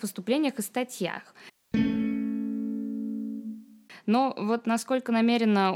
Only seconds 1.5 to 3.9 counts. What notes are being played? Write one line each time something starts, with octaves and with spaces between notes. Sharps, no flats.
A3 C#4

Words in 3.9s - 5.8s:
Но вот насколько намеренно